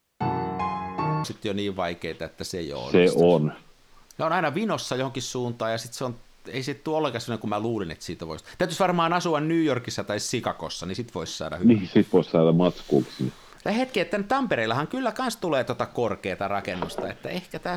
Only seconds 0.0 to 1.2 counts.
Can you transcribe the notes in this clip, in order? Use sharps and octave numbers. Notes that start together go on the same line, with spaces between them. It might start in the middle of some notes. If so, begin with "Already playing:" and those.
F#2 E3 F#5 A5
G#5 C6
D#3 A5 C#6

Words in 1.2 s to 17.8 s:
sitten jo niin vaikeaa, että se ei ole Se on. Ne on aina vinossa johonkin suuntaan ja sitten se on ei se tule ollenkaan sellainen kuin mä luulin, että siitä voisi. Täytyisi varmaan asua New Yorkissa tai Sikakossa, niin sit voisi saada hyvää. Niin, sit voisi saada matskuuksi. Ja hetki, että Tampereellahan kyllä kans tulee tota korkeata rakennusta, että ehkä tämä